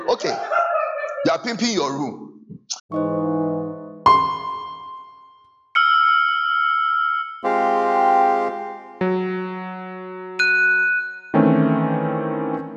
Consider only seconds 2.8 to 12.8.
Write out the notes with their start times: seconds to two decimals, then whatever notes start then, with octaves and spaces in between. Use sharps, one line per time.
2.92 G#2 E3 D#4 C5 D#5 C#6
4.06 C6
5.75 E6 F6 C#7
7.44 G#3 C4 F4 G4
9.01 F#3
10.39 F#6 D#7
11.34 D#3 E3 A3 C4 C#4